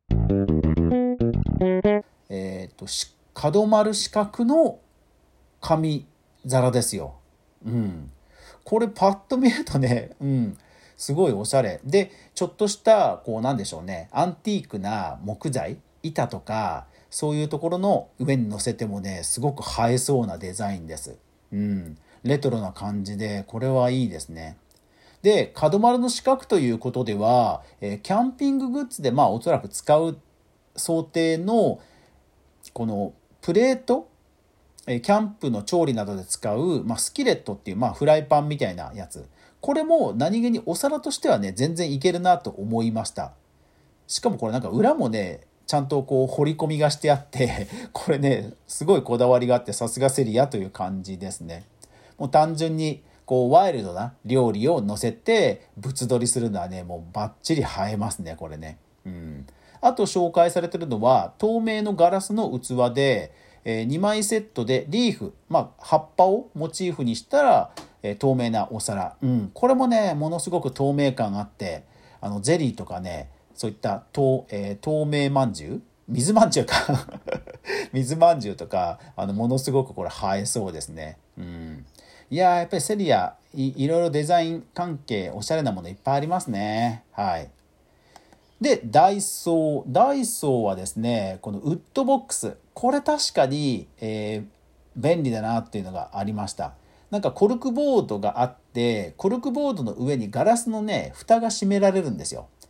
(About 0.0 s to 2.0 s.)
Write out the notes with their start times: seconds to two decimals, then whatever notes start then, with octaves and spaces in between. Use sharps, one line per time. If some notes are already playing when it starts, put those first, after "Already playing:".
0.11 A1
0.30 G2
0.48 D#2
0.63 D#2
0.77 E2
0.91 B3
1.20 A#2
1.34 F#1
1.46 D1
1.61 F#3
1.85 G#3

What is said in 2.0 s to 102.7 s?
えっ、ー、と、角丸四角の紙皿ですよ。うん。これパッと見るとね、うん。すごいおしゃれ。で、ちょっとした、こうなんでしょうね、アンティークな木材、板とか、そういうところの上に乗せてもね、すごく映えそうなデザインです。うん。レトロな感じで、これはいいですね。で、角丸の四角ということでは、え、キャンピンググッズで、まあおそらく使う想定の、このプレート、えキャンプの調理などで使う、まあ、スキレットっていう、まあ、フライパンみたいなやつ。これも何気にお皿としてはね、全然いけるなと思いました。しかもこれなんか裏もね、ちゃんとこう掘り込みがしてあって これね、すごいこだわりがあってさすがセリアという感じですね。もう単純にこうワイルドな料理を乗せて物撮りするのはね、もうバッチリ映えますね、これね。うん。あと紹介されてるのは、透明のガラスの器で、えー、2枚セットでリーフ、まあ、葉っぱをモチーフにしたら、えー、透明なお皿。うん。これもね、ものすごく透明感があって、あの、ゼリーとかね、そういった透,、えー、透明まんじゅう？水まんじゅうか水まんじゅうとか、あの、ものすごくこれ映えそうですね。うん。いややっぱりセリアい、いろいろデザイン関係、おしゃれなものいっぱいありますね。はい。で、ダイソー。ダイソーはですね、このウッドボックス。これ確かに、えー、便利だなっていうのがありました。なんかコルクボードがあって、コルクボードの上にガラスのね、蓋が閉められるんですよ。